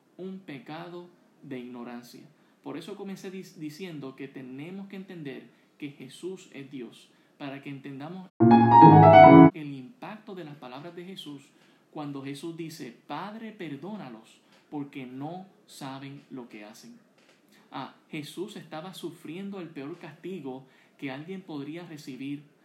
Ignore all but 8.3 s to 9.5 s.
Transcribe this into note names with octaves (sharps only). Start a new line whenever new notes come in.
A#2
G#5
A#5
G#2 D#3 G#5
F#5
E5
F#5
F#2 C#3 E3 B5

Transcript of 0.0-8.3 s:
un pecado de ignorancia. Por eso comencé diciendo que tenemos que entender que Jesús es Dios, para que entendamos